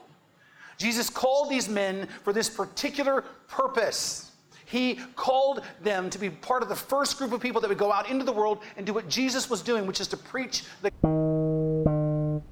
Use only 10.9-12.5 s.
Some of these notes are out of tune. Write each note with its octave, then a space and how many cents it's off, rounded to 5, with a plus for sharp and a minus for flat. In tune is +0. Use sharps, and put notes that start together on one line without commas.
D#3 +20
D#3 -45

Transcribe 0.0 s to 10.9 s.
Jesus called these men for this particular purpose. He called them to be part of the first group of people that would go out into the world and do what Jesus was doing, which is to preach the